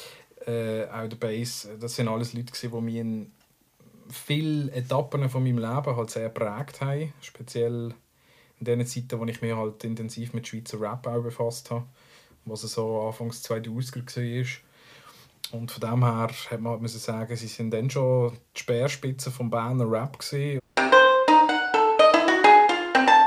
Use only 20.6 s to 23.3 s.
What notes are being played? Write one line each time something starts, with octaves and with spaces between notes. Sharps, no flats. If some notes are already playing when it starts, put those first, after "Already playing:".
C3
C5
D#4
F#5
A4
D#5
E4
F#4
G#4
F4
C4
A5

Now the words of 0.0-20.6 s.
äh, auch der Base, das sind alles Leute, gewesen, die mich in vielen Etappen von meinem Leben halt sehr geprägt haben. Speziell in den Zeiten, wo ich mich halt intensiv mit Schweizer Rap auch befasst habe, was so Anfangs 2000er war. Und von dem her hat man halt müssen sagen, sie sind dann schon die Speerspitze vom Berner Rap gewesen.